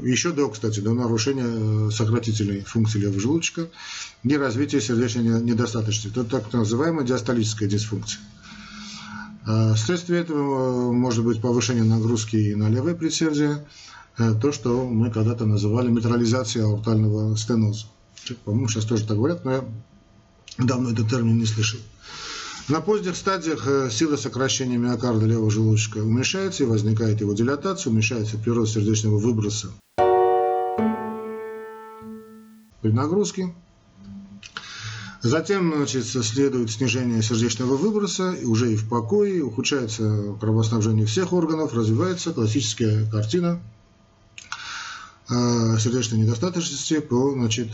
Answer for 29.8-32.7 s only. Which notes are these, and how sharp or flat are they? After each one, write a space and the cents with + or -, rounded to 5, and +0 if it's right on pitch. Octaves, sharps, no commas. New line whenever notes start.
F#4 +0 A#4 +0 D5 -15
A3 -5 A4 +0